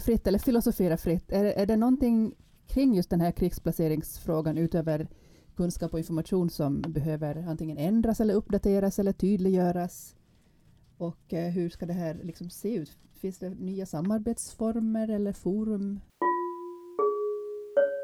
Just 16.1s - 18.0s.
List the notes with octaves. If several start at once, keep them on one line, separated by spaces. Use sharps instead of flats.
F4
G#4
C#5